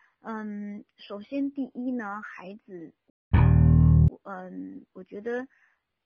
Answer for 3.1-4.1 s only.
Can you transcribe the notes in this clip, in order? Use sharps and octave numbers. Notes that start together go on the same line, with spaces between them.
D#1 D#2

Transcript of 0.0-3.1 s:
嗯，首先第一呢，孩子，